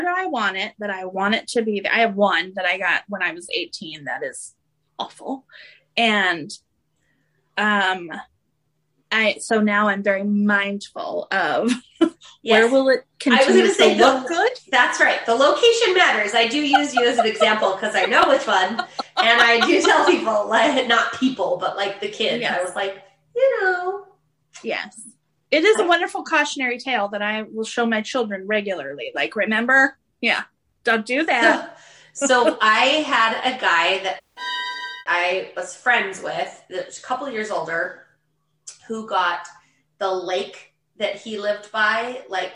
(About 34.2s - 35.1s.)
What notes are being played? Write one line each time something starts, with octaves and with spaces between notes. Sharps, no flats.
B5 G6 A#6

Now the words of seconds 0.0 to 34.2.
do I want it that I want it to be? I have one that I got when I was 18 that is awful. And um I so now I'm very mindful of Yes. where will it I was continue gonna say look good? That's right. The location matters. I do use you as an example because I know it's fun, and I do tell people, like not people, but like the kids. Yes. I was like, you know, Yes. It is a wonderful cautionary tale that I will show my children regularly. Like, remember? Yeah. Don't do that. so I had a guy that